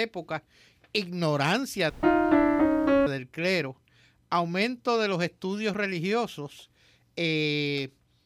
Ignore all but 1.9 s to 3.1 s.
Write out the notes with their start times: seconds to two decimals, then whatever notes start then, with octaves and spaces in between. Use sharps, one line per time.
2.03 D#4 F4
2.31 D4 E4
2.59 C#4 D#4
2.87 C#4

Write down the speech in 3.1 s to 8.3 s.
del clero, aumento de los estudios religiosos, eh,